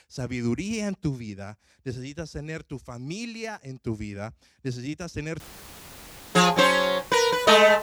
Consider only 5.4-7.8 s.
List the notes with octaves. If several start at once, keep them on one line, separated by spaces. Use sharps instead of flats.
F3 G#4
F#3 C#4 C5
A#4 B4
B4
G#3 A3 D#5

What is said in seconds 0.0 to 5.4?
sabiduría en tu vida. Necesitas tener tu familia en tu vida. Necesitas tener